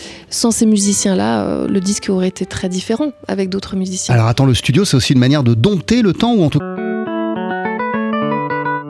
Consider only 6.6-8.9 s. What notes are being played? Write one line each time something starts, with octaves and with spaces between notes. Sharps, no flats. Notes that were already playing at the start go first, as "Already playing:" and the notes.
Already playing: F#3
A3 F#4
A3 E4
F#3
F#4
A3 A4
B4
A3 C#5
D5
D3
B4
D3 B4
B4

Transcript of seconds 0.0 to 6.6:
sans ces musiciens-là, euh, le disque aurait été très différent avec d'autres musiciens. Alors attends, le studio, c'est aussi une manière de dompter le temps ou en tout